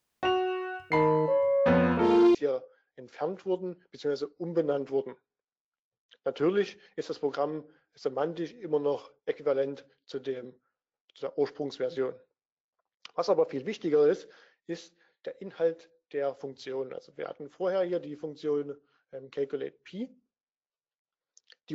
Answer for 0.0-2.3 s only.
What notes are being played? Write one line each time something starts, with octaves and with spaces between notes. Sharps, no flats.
F#4 F7
D#3 A5 B5 C7
C#5
F2 F3 B3
G#3 A#3 F4 A4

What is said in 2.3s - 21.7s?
hier entfernt worden bzw. umbenannt worden. Natürlich ist das Programm semantisch immer noch äquivalent zu, dem, zu der Ursprungsversion. Was aber viel wichtiger ist, ist der Inhalt der Funktion. Also wir hatten vorher hier die Funktion ähm, calculate_p. Die